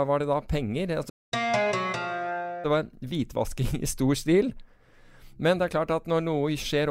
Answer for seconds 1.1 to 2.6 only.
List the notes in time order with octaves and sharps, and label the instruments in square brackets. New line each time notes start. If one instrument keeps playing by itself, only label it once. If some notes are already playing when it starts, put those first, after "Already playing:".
[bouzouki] A#3
G#3
F#3
F3